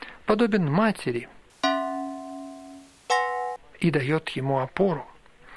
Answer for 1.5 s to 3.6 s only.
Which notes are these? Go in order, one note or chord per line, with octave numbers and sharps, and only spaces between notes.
C#4 E5 F#5 C6
B4 F#5 G#5 C6 A#6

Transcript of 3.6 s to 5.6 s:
и дает ему опору.